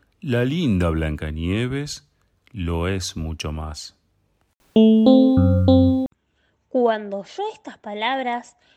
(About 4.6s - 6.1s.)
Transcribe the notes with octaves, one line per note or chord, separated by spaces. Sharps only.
A3
C4
F#2
C4